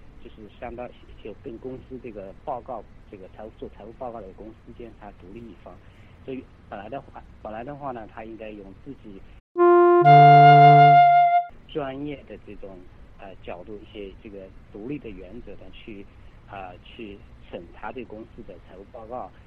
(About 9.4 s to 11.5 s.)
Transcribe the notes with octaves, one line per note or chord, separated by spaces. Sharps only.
F4
D3 F5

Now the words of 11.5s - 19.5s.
专业的这种呃角度，一些这个独立的原则的去啊去审查这公司的财务报告，